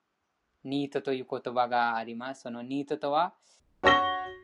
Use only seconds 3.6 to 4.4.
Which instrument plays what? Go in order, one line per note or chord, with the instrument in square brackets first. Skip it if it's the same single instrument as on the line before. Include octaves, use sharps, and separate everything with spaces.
[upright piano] F#4 C#5 C#6 A#6 G7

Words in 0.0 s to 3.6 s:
ニートという言葉があります。そのニートとは